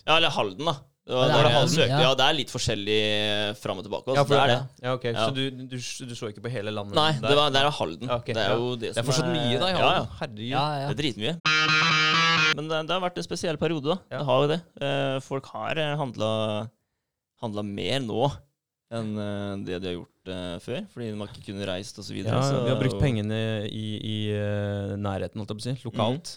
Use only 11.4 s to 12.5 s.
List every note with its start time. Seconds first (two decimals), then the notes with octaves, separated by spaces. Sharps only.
11.46 D#3
11.68 D#3
11.82 E3
11.91 D#3
12.14 E3
12.37 D#3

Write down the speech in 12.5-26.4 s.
Men det, det har vært en spesiell periode, da. Ja. Det har jo det. Eh, folk har handla, handla mer nå enn eh, det de har gjort gjort uh, før, fordi man ikke kunne reist osv. Ja, vi har brukt pengene i, i uh, nærheten, holdt jeg på å si, lokalt.